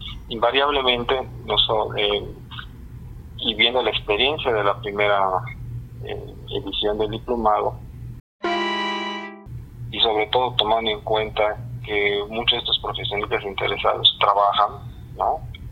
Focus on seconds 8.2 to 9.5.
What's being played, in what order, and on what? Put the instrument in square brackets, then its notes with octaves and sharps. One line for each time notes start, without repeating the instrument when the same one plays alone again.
[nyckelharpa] G#3 B5 [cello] E4 G4 [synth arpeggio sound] F4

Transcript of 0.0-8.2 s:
Invariablemente, eh, y viendo la experiencia de la primera eh, edición del diplomado,